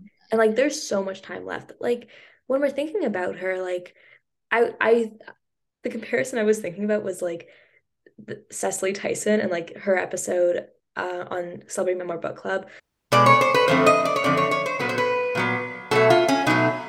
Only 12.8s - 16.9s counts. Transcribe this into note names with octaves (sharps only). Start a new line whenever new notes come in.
B2 G#3 D5
C#5
C5
B4
F#2 D3 F3 A3 C4 C5
D#5
D5
C#5
F#2 D3 F3 A3 C4 D5
C#5
C#5
C5
A#2 F#3 B3 B4
C5
B4
A#2 F#3 B3
B2 F#3 A3 A4
F4
C#4
B2 F#3 A3 D#4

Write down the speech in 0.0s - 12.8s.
And like there's so much time left. Like when we're thinking about her, like I I the comparison I was thinking about was like the, Cicely Tyson and like her episode uh on Celebrity Memoir Book Club.